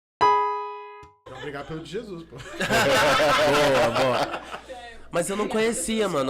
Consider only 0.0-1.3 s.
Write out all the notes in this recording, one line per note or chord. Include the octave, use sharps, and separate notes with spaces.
G#4 B5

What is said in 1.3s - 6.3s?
Obrigado pelo de Jesus, pô. Boa, boa. Mas eu não conhecia, mano.